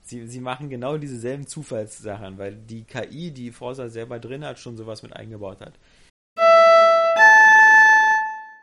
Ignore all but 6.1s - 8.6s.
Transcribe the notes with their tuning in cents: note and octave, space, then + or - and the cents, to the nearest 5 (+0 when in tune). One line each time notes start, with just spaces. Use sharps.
E5 +10
A5 -15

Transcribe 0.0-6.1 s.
Sie, sie machen genau dieselben Zufallssachen, weil die KI, die Forza selber drin hat, schon sowas mit eingebaut hat.